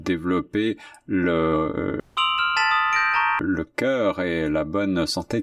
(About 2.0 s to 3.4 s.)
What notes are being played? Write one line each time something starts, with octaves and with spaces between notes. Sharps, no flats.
C6 D#6 E6 D7 F7 F#7
F6 E7
A5 A6 B6 E7 F#7
D#6
G6 A#6 D7
A5 A#5 C#6 G6